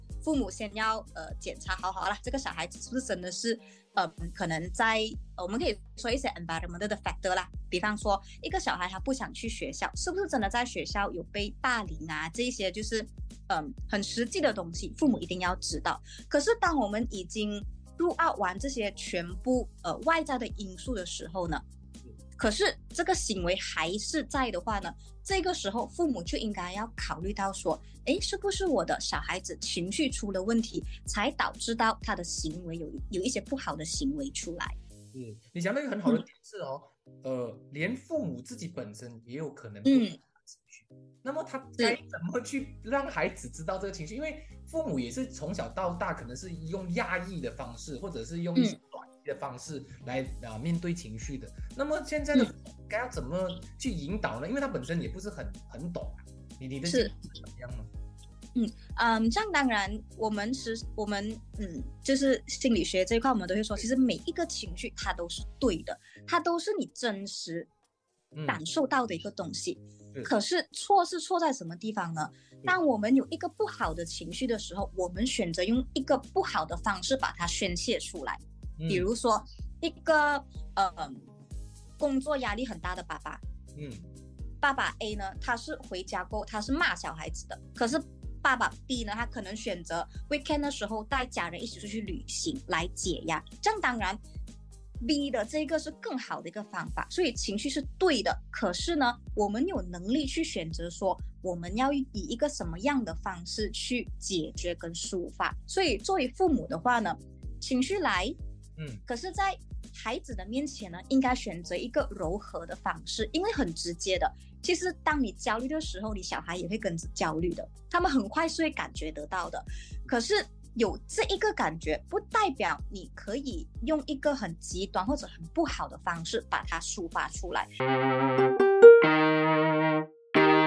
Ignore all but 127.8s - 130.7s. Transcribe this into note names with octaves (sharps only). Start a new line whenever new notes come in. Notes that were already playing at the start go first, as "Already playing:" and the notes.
Already playing: C3
G4
G4
A#4
D#3
D#3 G4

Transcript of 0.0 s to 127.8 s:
父母先要呃检查好好了，这个小孩子是不是真的是呃可能在、呃、我们可以说一些 environment 的 factor 啦，比方说一个小孩他不想去学校，是不是真的在学校有被霸凌啊？这一些就是嗯很实际的东西，父母一定要知道。可是当我们已经入奥完这些全部呃外在的因素的时候呢？可是这个行为还是在的话呢，这个时候父母就应该要考虑到说，诶，是不是我的小孩子情绪出了问题，才导致到他的行为有有一些不好的行为出来？嗯，你讲到一个很好的点是哦，呃，连父母自己本身也有可能那么他该怎么去让孩子知道这个情绪？因为父母也是从小到大可能是用压抑的方式，或者是用一些短期的方式来啊、面对情绪的。那么现在的该要怎么去引导呢？因为他本身也不是很很懂啊，你你的是怎么样呢？嗯嗯，这样当然，我们是，我们嗯，就是心理学这一块，我们都会说，其实每一个情绪它都是对的，它都是你真实嗯，感受到的一个东西。是可是错是错在什么地方呢？当我们有一个不好的情绪的时候，我们选择用一个不好的方式把它宣泄出来。嗯比如说，一个呃工作压力很大的爸爸，嗯，爸爸 A 呢，他是回家过后他是骂小孩子的，可是 爸爸 B 呢，他可能选择 weekend 的时候带家人一起出去旅行来解压，这样当然。B 的这个是更好的一个方法，所以情绪是对的。可是呢，我们有能力去选择说，我们要以一个什么样的方式去解决跟抒发。所以作为父母的话呢，情绪来，嗯，可是，在孩子的面前呢，应该选择一个柔和的方式，因为很直接的。其实，当你焦虑的时候，你小孩也会跟着焦虑的，他们很快是会感觉得到的。可是。有这一个感觉，不代表你可以用一个很极端或者很不好的方式把它抒发出来。